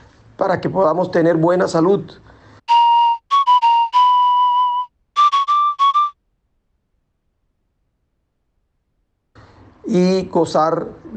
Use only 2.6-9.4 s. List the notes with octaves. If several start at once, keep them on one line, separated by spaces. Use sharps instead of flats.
A#5
C#6
B5
A#5
B5
D6
C#6
D6
C#6
D6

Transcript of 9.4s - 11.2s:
y gozar